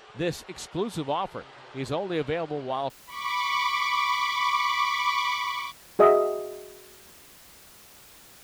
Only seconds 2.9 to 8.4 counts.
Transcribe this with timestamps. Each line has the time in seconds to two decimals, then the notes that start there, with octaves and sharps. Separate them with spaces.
3.06 B5 C#6 D6
5.99 F#4 G#4 D#5 E5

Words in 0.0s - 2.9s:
This exclusive offer is only available while